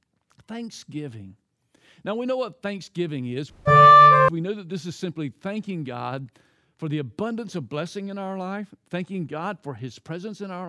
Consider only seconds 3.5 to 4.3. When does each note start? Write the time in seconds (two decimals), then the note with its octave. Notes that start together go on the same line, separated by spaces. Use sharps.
3.67 D3 D5
4.11 C5